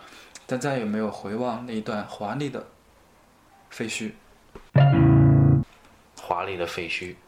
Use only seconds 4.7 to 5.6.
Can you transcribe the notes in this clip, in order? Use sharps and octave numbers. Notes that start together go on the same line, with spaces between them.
C#3 D5 F5
E2 A2 C#3 E3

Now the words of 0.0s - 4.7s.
他再也没有回望那一段华丽的废墟。